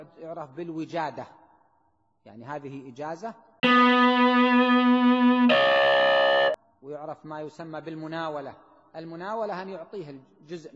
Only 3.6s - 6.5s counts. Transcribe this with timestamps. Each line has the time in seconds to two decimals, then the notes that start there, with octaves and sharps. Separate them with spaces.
3.64 B3
5.50 C#5 D#5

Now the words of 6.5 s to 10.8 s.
ويعرف ما يسمى بالمناولة. المناولة أن يعطيه الجزء